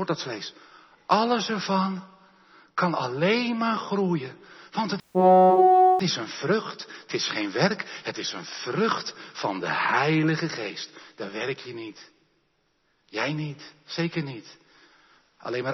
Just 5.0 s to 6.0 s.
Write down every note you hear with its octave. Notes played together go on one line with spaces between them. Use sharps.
F#3
F#4